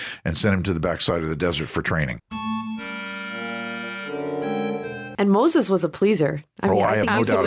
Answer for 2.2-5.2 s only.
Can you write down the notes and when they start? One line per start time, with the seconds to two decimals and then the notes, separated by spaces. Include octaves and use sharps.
2.31 D1 A3 A5 C#6
2.78 G3 C#4 A#4
3.26 A#2
4.02 F#2 D3
4.42 G#3 G5 E6 G#6
4.83 E1 C5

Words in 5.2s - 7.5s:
And Moses was a pleaser. I Oh, I have think no doubt of.